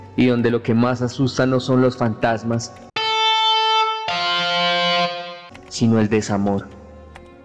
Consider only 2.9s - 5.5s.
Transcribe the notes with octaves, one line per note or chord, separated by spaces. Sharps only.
A4
C5 F5